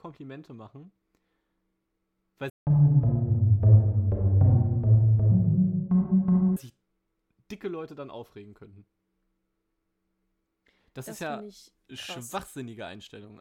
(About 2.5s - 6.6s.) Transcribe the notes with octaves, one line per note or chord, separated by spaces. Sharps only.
D3
C3
A#2
G2
A2
G2
A2
G2
G2
C3
A#2
A2
A2
F#3
D#3
F#3
F#3
G3
F#3
F#3